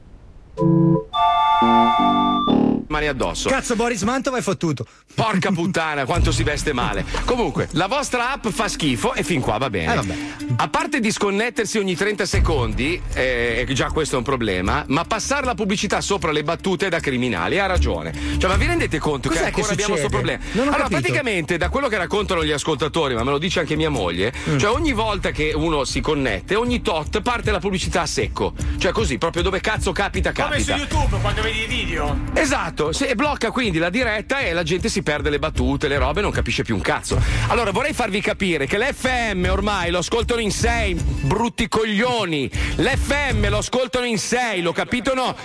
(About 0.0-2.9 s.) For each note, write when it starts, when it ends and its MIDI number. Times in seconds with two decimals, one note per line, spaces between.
0.59 0.94 50
0.59 0.94 53
0.59 0.94 64
1.14 2.35 77
1.14 2.35 78
1.14 2.35 81
1.14 2.48 86
1.61 1.86 46
1.98 2.40 31
2.46 2.77 26